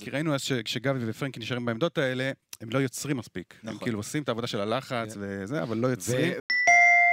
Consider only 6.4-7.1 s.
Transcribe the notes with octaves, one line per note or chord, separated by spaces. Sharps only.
B6
F5 C7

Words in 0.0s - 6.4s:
כי ראינו אז שכשגבי ופרנקי נשארים בעמדות האלה, הם לא יוצרים מספיק. הם נכון. כאילו עושים את העבודה של הלחץ וזה, אבל לא יוצרים.